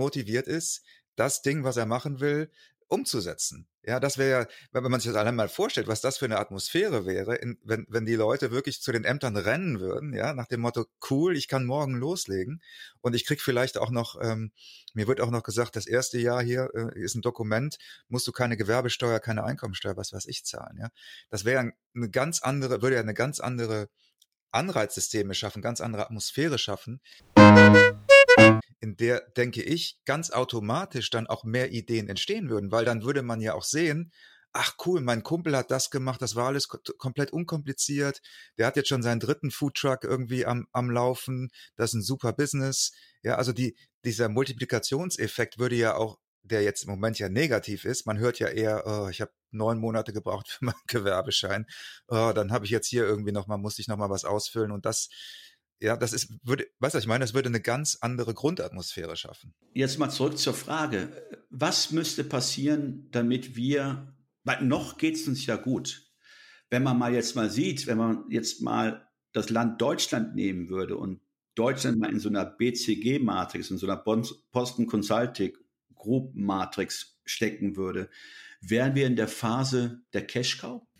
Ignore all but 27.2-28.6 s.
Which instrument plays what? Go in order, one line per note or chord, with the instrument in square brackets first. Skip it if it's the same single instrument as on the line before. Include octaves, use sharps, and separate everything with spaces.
[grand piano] G#2 [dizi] C5
[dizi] B4
B4
C#5
B4
[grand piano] A2 [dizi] C#5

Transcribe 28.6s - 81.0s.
in der, denke ich, ganz automatisch dann auch mehr Ideen entstehen würden, weil dann würde man ja auch sehen, ach cool, mein Kumpel hat das gemacht, das war alles komplett unkompliziert, der hat jetzt schon seinen dritten Foodtruck irgendwie am, am Laufen, das ist ein super Business. Ja, also die, dieser Multiplikationseffekt würde ja auch, der jetzt im Moment ja negativ ist, man hört ja eher, oh, ich habe neun Monate gebraucht für meinen Gewerbeschein, oh, dann habe ich jetzt hier irgendwie nochmal, musste ich nochmal was ausfüllen und das ja, das ist, würde, weißt du, ich meine, das würde eine ganz andere Grundatmosphäre schaffen. Jetzt mal zurück zur Frage. Was müsste passieren, damit wir, weil noch geht's uns ja gut. Wenn man mal jetzt mal sieht, wenn man jetzt mal das Land Deutschland nehmen würde und Deutschland mal in so einer BCG-Matrix, in so einer Boston Consulting Group Matrix stecken würde, wären wir in der Phase der Cash Cow?